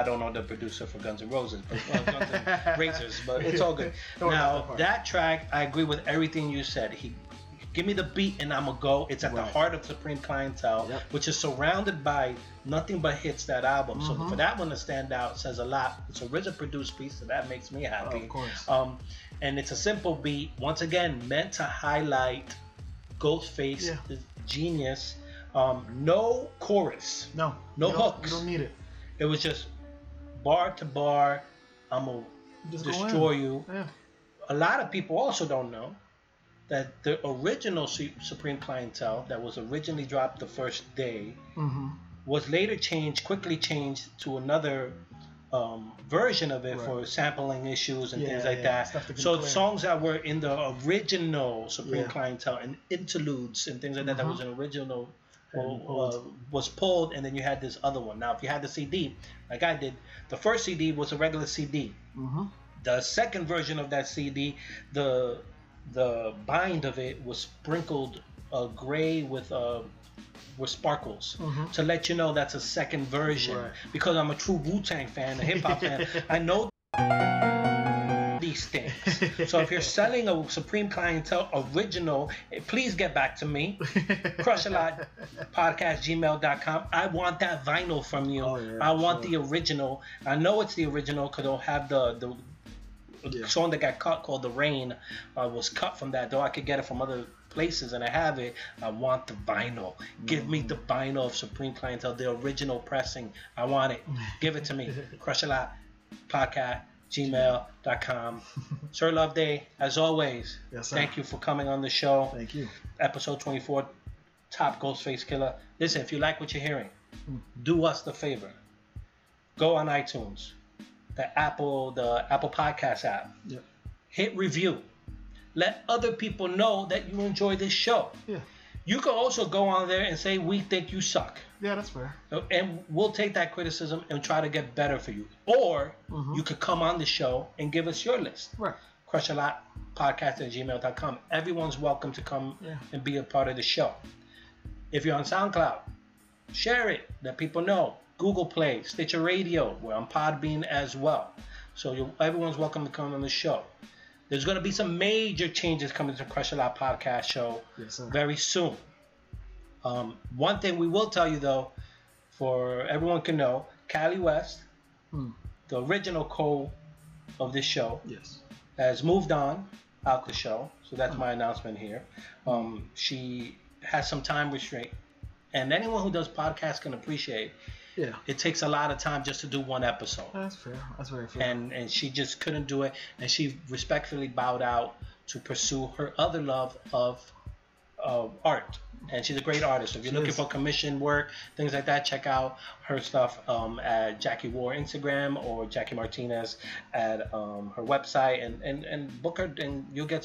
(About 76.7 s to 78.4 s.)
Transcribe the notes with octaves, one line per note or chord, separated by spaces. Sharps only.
G#5
B2 G5
F5
F#3 F#5
A#3 F5
B2 F#5
B2 G#5
B2 G5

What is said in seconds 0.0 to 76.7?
don't know the producer for Guns N' Roses, but uh, Guns N' Razors, but it's all good. Don't worry about now that that track, I agree with everything you said. He give me the beat and I'm gonna go. It's at the heart of Supreme Clientele, Yep. which is surrounded by nothing but hits. That album, so Mhm. for that one to stand out says a lot. It's a RZA produced piece, so that makes me happy. Of course. Um, and it's a simple beat. Once again, meant to highlight Ghostface, Yeah. genius. Um, no chorus. No. No you hooks. You don't need it. It was just bar to bar. I'm gonna Just destroy you. Yeah. A lot of people also don't know that the original Supreme Clientele that was originally dropped the first day Mm-hmm. was later changed, quickly changed to another um, version of it Right. for sampling issues and Yeah, things like yeah, that. So clear. songs that were in the original Supreme Yeah. Clientele and interludes and things like that, that Mhm. was an original. Uh, was pulled, and then you had this other one. Now, if you had the CD, like I did, the first CD was a regular CD. Mm-hmm. The second version of that CD, the the bind of it was sprinkled uh, gray with uh, with sparkles Mhm. to let you know that's a second version. Right. Because I'm a true Wu Tang fan, a hip hop fan, I know